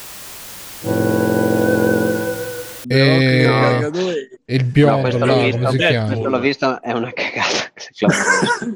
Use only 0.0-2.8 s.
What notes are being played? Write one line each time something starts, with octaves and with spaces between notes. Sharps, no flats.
F1 A2 B4